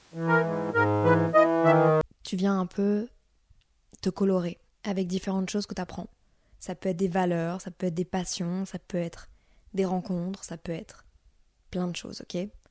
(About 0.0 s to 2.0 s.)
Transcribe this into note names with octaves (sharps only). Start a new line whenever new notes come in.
E3
A#4
G#2
G#2 A#4
E3 B4
E3 D#5
D#3 E5